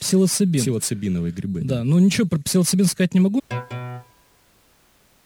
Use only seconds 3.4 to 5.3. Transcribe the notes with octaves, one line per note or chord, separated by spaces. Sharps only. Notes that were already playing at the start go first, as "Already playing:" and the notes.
B2
B2